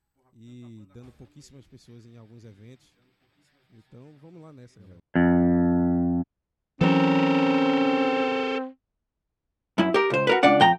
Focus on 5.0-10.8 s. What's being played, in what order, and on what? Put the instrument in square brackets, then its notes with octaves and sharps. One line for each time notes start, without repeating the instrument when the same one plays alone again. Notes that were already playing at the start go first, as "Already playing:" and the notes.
[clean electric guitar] F2
[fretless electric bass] E3 F#3 [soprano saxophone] C4 [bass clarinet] C#4 [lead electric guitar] A4 A#4
[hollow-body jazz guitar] F#2 E4
G4 A#4
C#2 C5
F#4 A#4 B4
C#2 C#3 D4 D5 F#5
F2 G5 A#5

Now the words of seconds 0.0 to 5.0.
e dando pouquíssimas pessoas em alguns eventos. Então vamos lá nessa, galera.